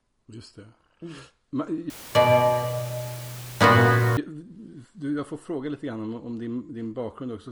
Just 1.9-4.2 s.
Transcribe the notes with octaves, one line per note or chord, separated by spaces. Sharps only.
B2 D5
A#2 B3 F4 F#4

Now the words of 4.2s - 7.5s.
Du, jag får fråga lite grann om, om din, din bakgrund också.